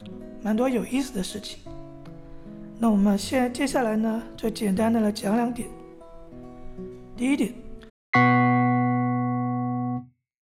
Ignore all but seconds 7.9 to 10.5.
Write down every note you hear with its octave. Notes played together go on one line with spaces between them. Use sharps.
B2 B3 F#5 C#6 B6 C7